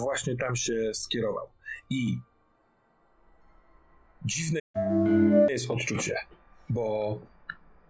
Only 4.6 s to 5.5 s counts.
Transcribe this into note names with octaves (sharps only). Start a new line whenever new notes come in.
G2 E5
E4
G#3 D4
D5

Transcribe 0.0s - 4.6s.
właśnie tam się skierował. I dziwne